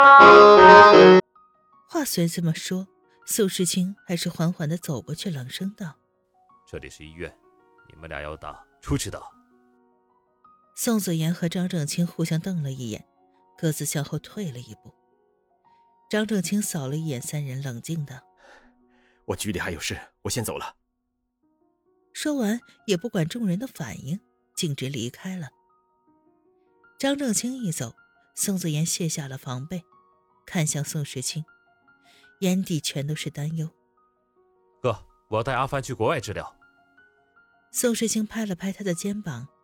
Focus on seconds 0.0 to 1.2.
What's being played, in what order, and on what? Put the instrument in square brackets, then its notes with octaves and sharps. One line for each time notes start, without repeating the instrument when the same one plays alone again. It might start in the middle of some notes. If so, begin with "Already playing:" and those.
Already playing: [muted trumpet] C#4
[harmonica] C#3 F3 G#3
[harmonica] F#3 [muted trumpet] D#4
[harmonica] G#3
G#3
D#3 F#3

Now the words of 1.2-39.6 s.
话虽这么说，宋时清还是缓缓的走过去，冷声道：“这里是医院，你们俩要打，出去打。”宋子言和张正清互相瞪了一眼，各自向后退了一步。张正清扫了一眼三人，冷静的：“我局里还有事，我先走了。”说完，也不管众人的反应，径直离开了。张正清一走，宋子言卸下了防备，看向宋时清，眼底全都是担忧。“哥，我要带阿帆去国外治疗。”宋时清拍了拍他的肩膀，